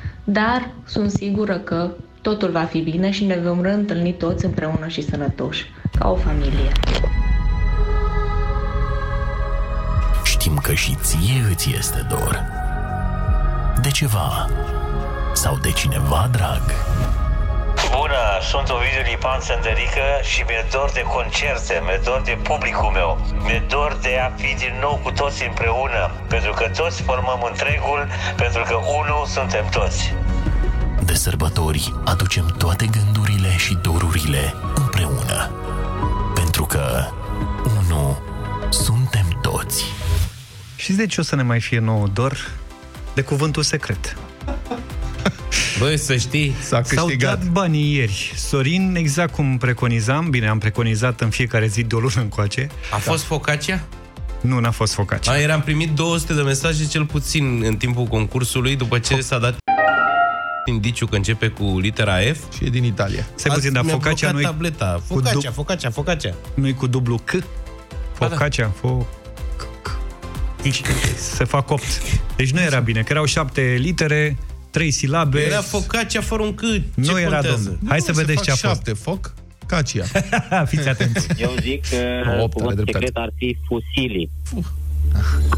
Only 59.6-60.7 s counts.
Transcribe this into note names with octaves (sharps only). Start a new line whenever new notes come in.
G5
D#5
F6
E6
F5